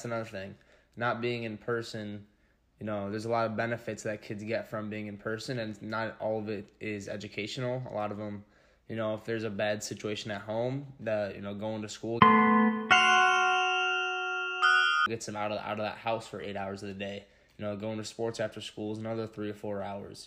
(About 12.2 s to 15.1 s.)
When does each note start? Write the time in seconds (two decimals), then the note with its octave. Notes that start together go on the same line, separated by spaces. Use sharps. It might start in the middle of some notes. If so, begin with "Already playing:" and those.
12.22 A3 B3 C6
12.91 F#4 F#5 C6 F6 E7 F7
14.62 D#6 F6 F#6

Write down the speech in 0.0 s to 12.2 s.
another thing. Not being in person, you know, there's a lot of benefits that kids get from being in person, and not all of it is educational. A lot of them you know, if there's a bad situation at home, that you know, going to school